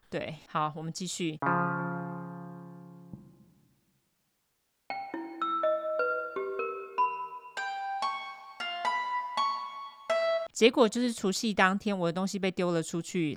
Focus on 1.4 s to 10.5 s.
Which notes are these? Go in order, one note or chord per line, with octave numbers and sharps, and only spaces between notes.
C#3 F3
G5
E4
E6
D#5
B4
G4
A#4
B5
G5
C#6
F4
B5
C#6
E5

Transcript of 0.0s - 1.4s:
对，好，我们继续。